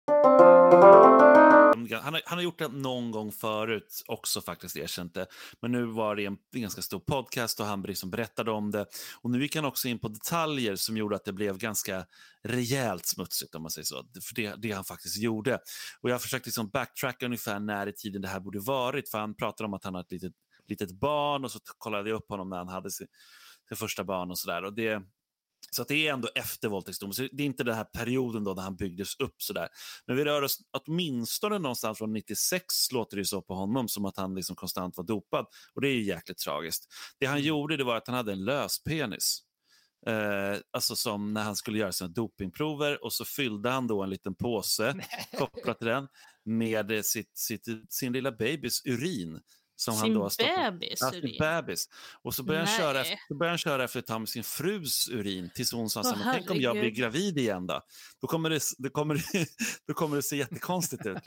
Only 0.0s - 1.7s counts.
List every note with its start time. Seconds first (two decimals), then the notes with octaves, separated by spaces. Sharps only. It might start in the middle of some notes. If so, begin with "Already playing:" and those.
0.08 D4
0.24 C4
0.39 F3
0.71 F3
0.82 G3
0.92 A3
1.03 C4
1.19 D4
1.35 D#4
1.50 D4